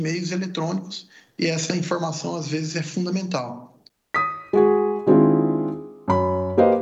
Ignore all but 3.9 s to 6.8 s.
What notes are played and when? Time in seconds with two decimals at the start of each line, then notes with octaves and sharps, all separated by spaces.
4.14 D#6 B6
4.53 G#3 F#4 G#4
5.07 D#3 G#3 C4 D4 E4 F4
6.08 F#2 B5
6.57 A#3 G4 B4 C5 D#5 F5